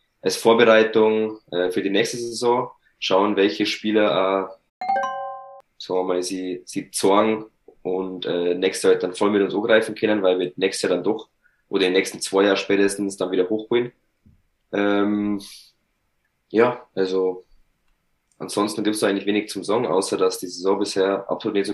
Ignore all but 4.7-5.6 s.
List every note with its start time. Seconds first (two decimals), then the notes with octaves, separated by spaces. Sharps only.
4.81 F#5
4.89 G5
4.96 C#5
5.03 C6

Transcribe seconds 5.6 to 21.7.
sagen wir mal, sie, sie zorgen und äh, nächstes Jahr halt dann voll mit uns angreifen können, weil wir nächstes Jahr dann doch oder in den nächsten zwei Jahren spätestens dann wieder hochholen. Ähm, ja, also ansonsten gibt es eigentlich wenig zum Sagen, außer dass die Saison bisher absolut nicht so